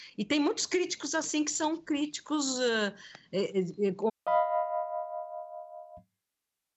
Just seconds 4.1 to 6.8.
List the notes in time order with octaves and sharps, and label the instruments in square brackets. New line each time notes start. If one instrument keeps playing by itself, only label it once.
[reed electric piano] D#5 F5 B5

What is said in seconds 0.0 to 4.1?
E tem muitos críticos assim que são críticos uh, eh,